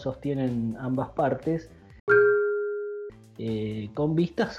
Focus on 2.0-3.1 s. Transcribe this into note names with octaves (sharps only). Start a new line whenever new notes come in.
G#4 F6 G6